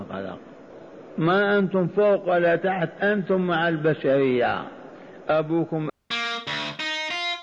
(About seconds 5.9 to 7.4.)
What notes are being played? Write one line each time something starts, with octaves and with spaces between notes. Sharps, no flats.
A#3
D2
D#4
F4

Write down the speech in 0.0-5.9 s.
خلق. ما أنتم فوق ولا تحت أنتم مع البشرية. أبوكم